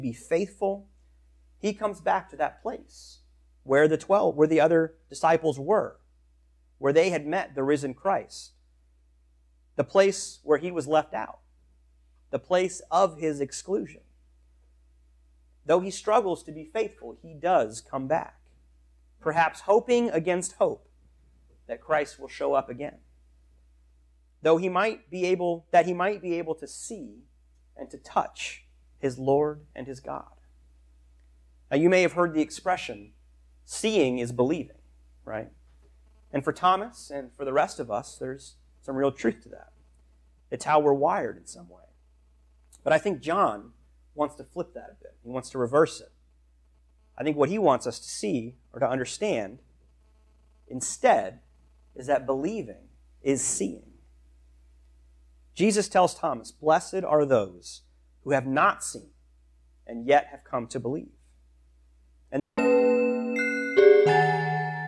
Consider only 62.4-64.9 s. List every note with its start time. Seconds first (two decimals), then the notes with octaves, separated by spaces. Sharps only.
62.57 A#3 C#4 B4 E7
63.36 F#6 C7
63.77 G4 G#4 D5
64.06 D#3 F#5 G#5 A#5 A6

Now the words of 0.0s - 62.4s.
be faithful. He comes back to that place where the 12, where the other disciples were, where they had met the risen Christ, the place where he was left out, the place of his exclusion. Though he struggles to be faithful, he does come back, perhaps hoping against hope that Christ will show up again. Though he might be able, that he might be able to see and to touch his Lord and his God. Now, you may have heard the expression, seeing is believing, right? And for Thomas and for the rest of us, there's some real truth to that. It's how we're wired in some way. But I think John wants to flip that a bit. He wants to reverse it. I think what he wants us to see or to understand instead is that believing is seeing. Jesus tells Thomas, Blessed are those who have not seen and yet have come to believe. And